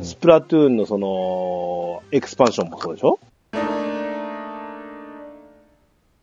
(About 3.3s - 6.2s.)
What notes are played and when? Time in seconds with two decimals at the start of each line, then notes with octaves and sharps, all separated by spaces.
3.53 A3 A#3 D4 D#4